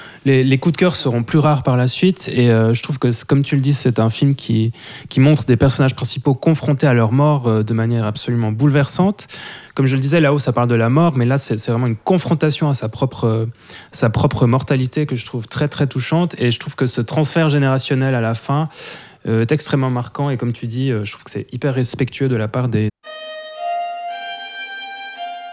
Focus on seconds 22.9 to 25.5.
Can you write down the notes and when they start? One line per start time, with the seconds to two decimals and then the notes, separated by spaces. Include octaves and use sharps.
23.04 D#5
23.57 F5
24.10 G5
25.15 F5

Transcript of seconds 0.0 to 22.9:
les, coups de cœur seront plus rares par la suite. Et euh, je trouve que, comme tu le dis, c'est un film qui, qui montre des personnages principaux confrontés à leur mort euh, de manière absolument bouleversante. Comme je le disais, là-haut, ça parle de la mort, mais là, c'est vraiment une confrontation à sa propre, sa propre mortalité que je trouve très, très touchante. Et je trouve que ce transfert générationnel à la fin euh, est extrêmement marquant. Et comme tu dis, euh, je trouve que c'est hyper respectueux de la part des,